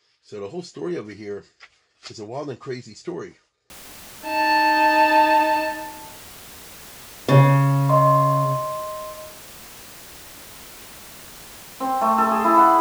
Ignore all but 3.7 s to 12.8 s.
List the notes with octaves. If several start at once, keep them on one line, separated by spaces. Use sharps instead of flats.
D#4 A5
C#3
D#5 C6
C4
A3
A4
G#4
E4
F#5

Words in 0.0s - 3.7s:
So the whole story over here is a wild and crazy story,